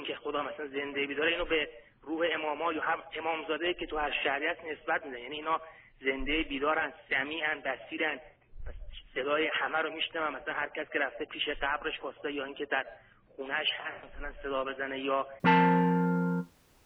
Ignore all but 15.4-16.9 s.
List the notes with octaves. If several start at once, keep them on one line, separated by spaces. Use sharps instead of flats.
F3 C4 A#4 A5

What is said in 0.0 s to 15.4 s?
که خدا مثلا زنده بیداره اینو به روح اماما یا هم امامزاده که تو هر شریعت نسبت میده. یعنی اینا زنده بیدارن سمیعن بسیرن صدای همه رو میشنون. مثلا هر کس که رفته پیش قبرش واسطه یا اینکه در خونهش هست مثلا صدا بزنه یا